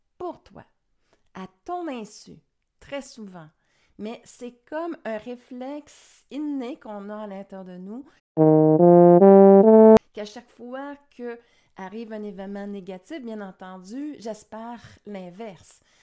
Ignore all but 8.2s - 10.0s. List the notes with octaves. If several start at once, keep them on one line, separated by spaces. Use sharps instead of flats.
D#3
F3
G3
A3